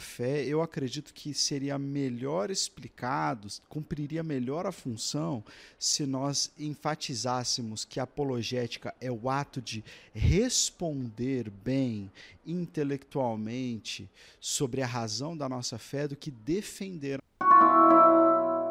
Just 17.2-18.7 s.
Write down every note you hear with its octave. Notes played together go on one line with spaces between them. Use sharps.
F#4
F4
B2 E4
F#3 E4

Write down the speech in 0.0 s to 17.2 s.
fé, eu acredito que seria melhor explicado, cumpriria melhor a função se nós enfatizássemos que a apologética é o ato de responder bem intelectualmente sobre a razão da nossa fé do que defender